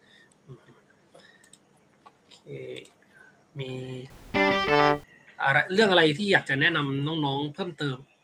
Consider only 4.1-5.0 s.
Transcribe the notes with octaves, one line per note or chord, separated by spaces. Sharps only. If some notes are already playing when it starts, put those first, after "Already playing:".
G3 D4
G4
D3 A4
G4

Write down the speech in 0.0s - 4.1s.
อืมโอเคมี